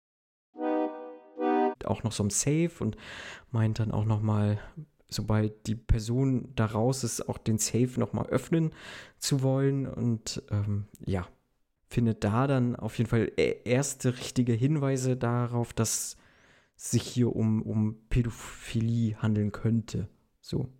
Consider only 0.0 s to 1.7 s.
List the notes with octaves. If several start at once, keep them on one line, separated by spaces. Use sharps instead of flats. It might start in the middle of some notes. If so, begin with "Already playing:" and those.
B3 D#4 G4 B4
B3 D#4 G4 B4